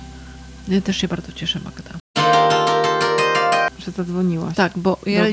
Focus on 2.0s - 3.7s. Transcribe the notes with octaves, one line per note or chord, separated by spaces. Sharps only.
D#3 A#3 D4 F4 A4 C5
G4 A#4
F4 A4
G4 A#4
A4 C5
A#4 D5
C5 D#5
D5 F5
D#5 G5